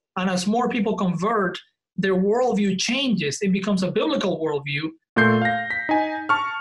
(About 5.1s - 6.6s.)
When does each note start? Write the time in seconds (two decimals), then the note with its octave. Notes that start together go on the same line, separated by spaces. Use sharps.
5.16 A#2 A3 C6 G6 C7
5.42 F5 A#6
5.70 B6
5.89 D#4 G#5
6.29 A5 C#6 F6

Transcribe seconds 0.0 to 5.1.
And as more people convert, their worldview changes. It becomes a biblical worldview.